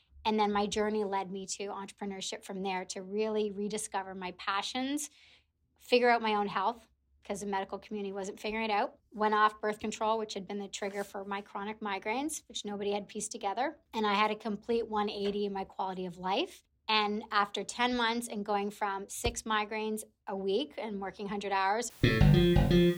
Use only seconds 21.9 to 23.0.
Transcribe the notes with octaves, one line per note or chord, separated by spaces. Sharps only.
A2
G1
F3
F#1
F3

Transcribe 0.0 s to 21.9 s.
And then my journey led me to entrepreneurship from there to really rediscover my passions, figure out my own health because the medical community wasn't figuring it out. Went off birth control, which had been the trigger for my chronic migraines, which nobody had pieced together. And I had a complete 180 in my quality of life. And after 10 months and going from six migraines a week and working 100 hours